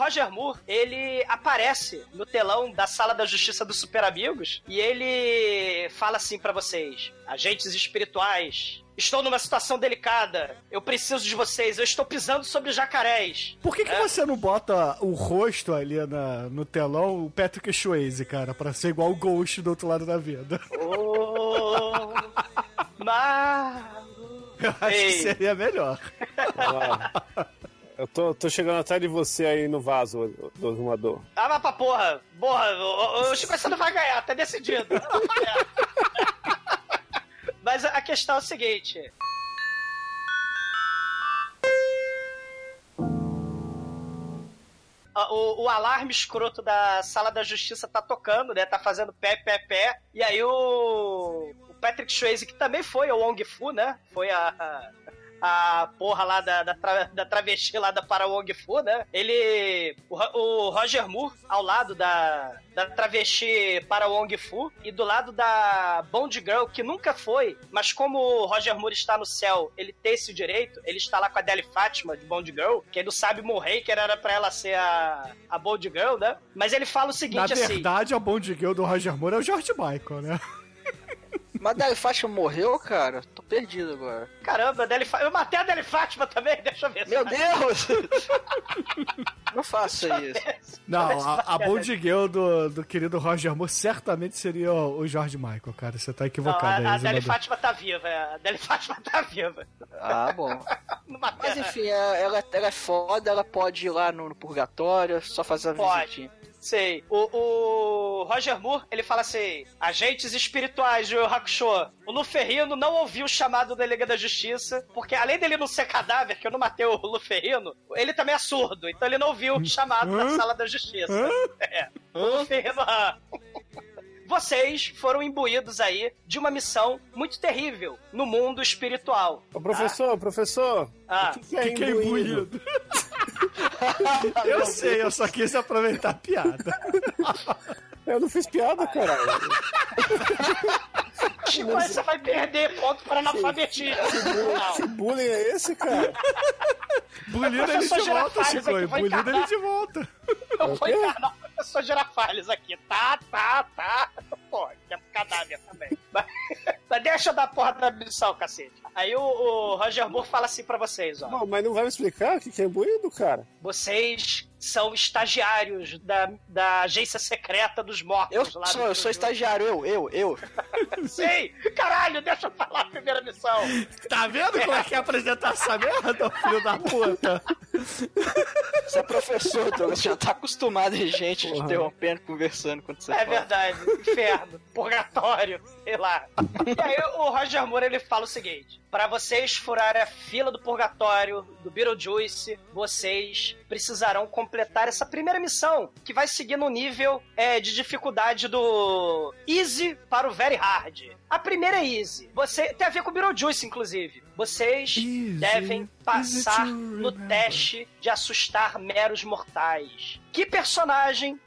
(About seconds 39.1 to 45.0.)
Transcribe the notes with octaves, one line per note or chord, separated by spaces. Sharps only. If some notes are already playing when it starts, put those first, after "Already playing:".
C#6
A6
F#6
G6
E6
D6
C5
E2 A2 D3 F5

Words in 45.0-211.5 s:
o, o alarme escroto da sala da justiça tá tocando, né? Tá fazendo pé, pé, pé. E aí o, o Patrick Swayze, que também foi o Wong Fu, né? Foi a. a a porra lá da, da, tra- da travesti lá da para Wong Fu, né? Ele. O, o Roger Moore, ao lado da, da travesti para Wong Fu, e do lado da Bond Girl, que nunca foi, mas como o Roger Moore está no céu, ele tem esse direito, ele está lá com a Deli Fátima de Bond Girl, que ele não sabe morrer, que era pra ela ser a, a Bond Girl, né? Mas ele fala o Na seguinte assim. verdade, a Bond Girl do Roger Moore é o George Michael, né? Mas Dali Fátima morreu, cara? Tô perdido agora. Caramba, a Deli Fá- eu matei a Deli Fátima também, deixa eu ver. Meu Deus! Não faça isso. Não, a, a do, do querido Roger Moore certamente seria o, o George Michael, cara. Você tá Não, equivocado a, a aí, Deli Zelador. Fátima tá viva, a Deli Fátima tá viva. Ah, bom. Não Mas a- enfim, é- ela, ela é foda, ela pode ir lá no, no purgatório, só fazer a Pode. visitinha. Sei. O, o Roger Moore, ele fala assim: agentes espirituais de Hakusho. O Luferrino não ouviu o chamado da Liga da Justiça, porque além dele não ser cadáver, que eu não matei o Luferrino, ele também é surdo, então ele não ouviu o chamado da? Sala da Justiça. É. O Luferrino. ah. Vocês foram imbuídos aí de uma missão muito terrível no mundo espiritual. Ô, professor, professor, Ah, o que, que é Que que é imbuído? imbuído? eu sei, eu só quis aproveitar a piada. Eu não fiz piada, caralho. Chico, você vai perder ponto para analfabetismo. Que bullying é esse, cara? Bullying ele de volta, Chico. Bullying ele de volta. Eu vou encarnar o professor Girafales aqui. Tá, tá, tá. Pô, que é um cadáver também. Deixa eu dar a porra da missão, cacete. Aí o, o Roger Moore fala assim pra vocês, ó. Não, mas não vai me explicar o que, que é imbuído, cara? Vocês são estagiários da, da agência secreta dos mortos Eu lá sou, eu sou estagiário, eu, eu, eu. Sei! Caralho, deixa eu falar a primeira missão. Tá vendo como é que é apresentar essa merda, filho da puta? Você é professor, Douglas, já tá acostumado a gente te Porra. interrompendo, conversando quando você É fala. verdade. Inferno, purgatório, sei lá. E aí o Roger Moore ele fala o seguinte: para vocês furarem a fila do purgatório do Beetlejuice, vocês precisarão completar essa primeira missão, que vai seguir no nível é, de dificuldade do easy para o very hard. A primeira é easy. Você tem a ver com o Beetlejuice, inclusive. Vocês Easy, devem passar no teste de assustar meros mortais. Que personagem